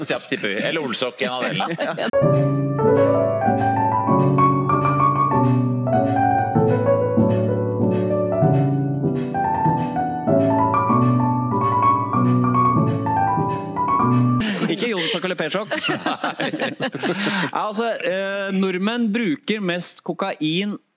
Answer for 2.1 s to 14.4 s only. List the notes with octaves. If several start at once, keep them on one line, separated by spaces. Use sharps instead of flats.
C#5
C#3 E3 G3 D4 D5
A4
A2 G3 C#4 B4
C#5
D5
E5
G5
A2 G3 C#4 F#5
G5
A5
B5
C#3 F#3 A3 D4 C#6
C#6
C#3 G3 D4 D6
D6
C#6
C#6
B2 G3 C#4 A5
E5
A2 G3 C#4 F#5
F#5
G5
F#5
G5
F#5
A2 E3 B3 A4
B4
C#5
B4
A2 F#3 A3 D4
B4
A2 F#3 A3 D4
D5
E5
C#3 E3 G3 D4 F#5
E3 G3 B3
G5
A5
A5
E3 B3 D4 A5
F#5
A2 E3 G3 C#4 E5
A5
B5
D6
B2 A3 D4 C#6
A5
A2 G3 D4 B5
C#6
B5
C#6
B2 F#3 B3 D6
D6
C#6
C#6
A2 E3 A3 C#4
A5
G5
B5
E3 G3 D4
B5
C#6
B2 A3 D4 D6